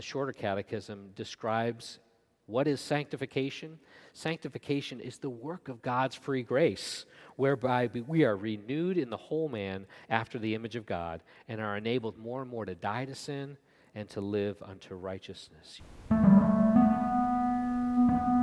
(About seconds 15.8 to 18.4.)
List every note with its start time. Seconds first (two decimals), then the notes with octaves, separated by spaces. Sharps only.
16.11 A3
16.24 G3
16.37 A3
16.76 B3
18.09 B3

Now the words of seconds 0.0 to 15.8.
the shorter catechism describes what is sanctification? Sanctification is the work of God's free grace, whereby we are renewed in the whole man after the image of God and are enabled more and more to die to sin and to live unto righteousness.